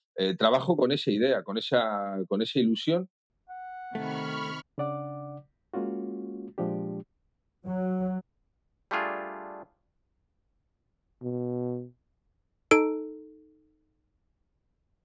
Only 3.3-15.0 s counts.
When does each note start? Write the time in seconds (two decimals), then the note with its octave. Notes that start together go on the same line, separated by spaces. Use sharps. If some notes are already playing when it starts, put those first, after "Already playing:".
3.49 F#5
3.95 C3 D#3 A3 B5 C#6 F6
4.78 C#3 D4 D5 F#5 D6
5.74 G#3 A#3 C#4 F4 F#4
6.58 A#2 F3 G#3 D4 G4
7.67 F#3
8.91 G3 A3 D4 F4 G#4
11.23 B2
12.71 D#4 A4 D7